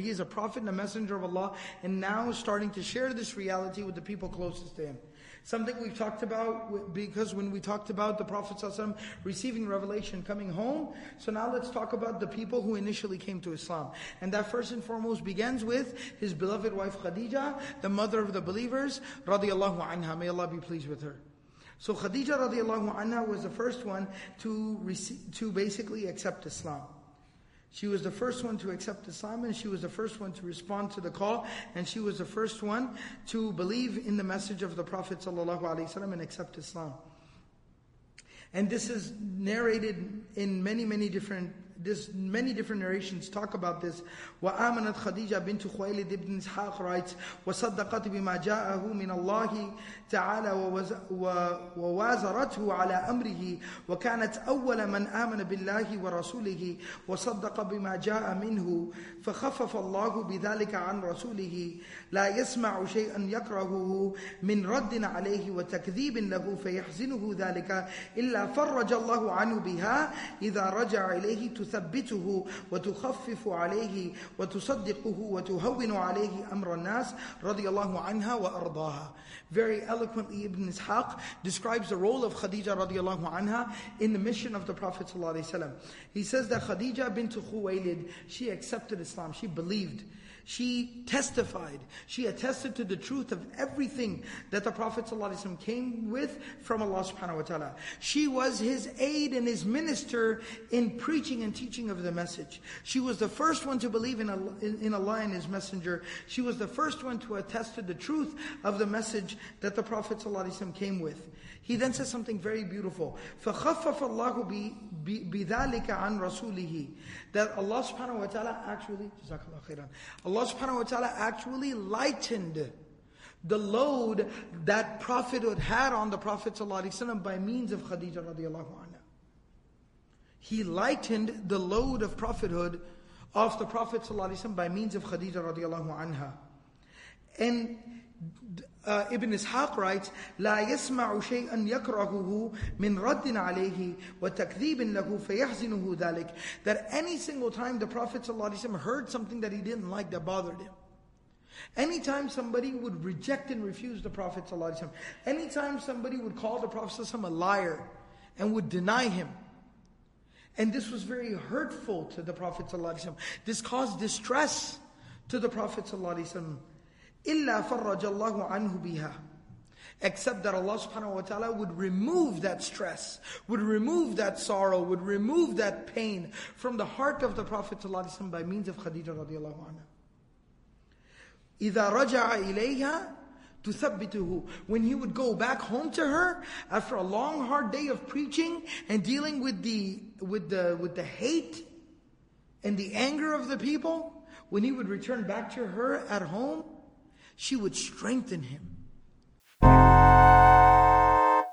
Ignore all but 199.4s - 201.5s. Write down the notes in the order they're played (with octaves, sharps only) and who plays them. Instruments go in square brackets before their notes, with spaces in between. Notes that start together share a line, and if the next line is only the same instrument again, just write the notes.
[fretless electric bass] F1 C3 [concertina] D#4 A4 C5 [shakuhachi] F#5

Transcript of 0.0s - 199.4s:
he is a prophet and a messenger of Allah, and now starting to share this reality with the people closest to him. Something we've talked about, because when we talked about the Prophet ﷺ receiving revelation, coming home, so now let's talk about the people who initially came to Islam. And that first and foremost begins with his beloved wife Khadija, the mother of the believers, radiallahu anha. May Allah be pleased with her. So Khadija radiallahu anha was the first one to receive, to basically accept Islam. She was the first one to accept Islam and she was the first one to respond to the call and she was the first one to believe in the message of the Prophet ﷺ and accept Islam. And this is narrated in many, many different this many different narrations talk about this. وآمنت خديجة بنت خويلد بن إسحاق writes وصدقت بما جاءه من الله تعالى ووازرته على أمره وكانت أول من آمن بالله ورسوله وصدق بما جاء منه فخفف الله بذلك عن رسوله لا يسمع شيئا يكرهه من رد عليه وتكذيب له فيحزنه ذلك إلا فرج الله عنه بها إذا رجع إليه تثبته وتخفف عليه وتصدقه وتهون عليه أمر الناس رضي الله عنها وأرضاها. Very eloquently Ibn Ishaq describes the role of Khadija radiallahu anha in the mission of the Prophet ﷺ. He says that Khadija bint Khuwaylid, she accepted Islam, she believed. She testified, she attested to the truth of everything that the Prophet ﷺ came with from Allah subhanahu wa ta'ala. She was his aid and his minister in preaching and teaching of the message. She was the first one to believe in Allah, in Allah and His Messenger. She was the first one to attest to the truth of the message that the Prophet ﷺ came with. He then says something very beautiful. فَخَفَّفَ اللَّهُ بِذَلِكَ عَنْ رَسُولِهِ That Allah subhanahu wa ta'ala actually, Allah subhanahu wa ta'ala actually lightened the load that prophethood had on the Prophet ﷺ by means of Khadija radiallahu anha. He lightened the load of prophethood of the Prophet ﷺ by means of Khadija radiallahu anha. And uh, Ibn Ishaq writes, لا يسمع شيئا يكرهه من رد عليه وتكذيب له فيحزنه ذلك. That any single time the Prophet ﷺ heard something that he didn't like that bothered him. Anytime somebody would reject and refuse the Prophet ﷺ, anytime somebody would call the Prophet ﷺ a liar and would deny him, and this was very hurtful to the Prophet ﷺ. This caused distress to the Prophet ﷺ. إِلَّا فَرَّجَ اللَّهُ عَنْهُ بِهَا Except that Allah subhanahu wa ta'ala would remove that stress, would remove that sorrow, would remove that pain from the heart of the Prophet ﷺ by means of Khadija radiallahu anha. إِذَا رَجَعَ إِلَيْهَا تثبته when he would go back home to her after a long hard day of preaching and dealing with the with the with the hate and the anger of the people when he would return back to her at home she would strengthen him